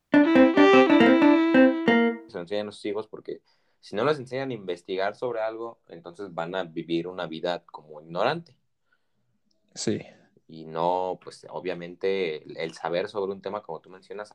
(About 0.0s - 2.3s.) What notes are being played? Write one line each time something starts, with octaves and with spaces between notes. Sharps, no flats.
D4
E4
C4
D4 G4
C4
D4 E4
A#3
C4
D4
C4
A#3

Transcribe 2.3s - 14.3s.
se lo enseñen a sus hijos porque si no les enseñan a investigar sobre algo, entonces van a vivir una vida como ignorante. Sí, Y no, pues obviamente el, el saber sobre un tema, como tú mencionas,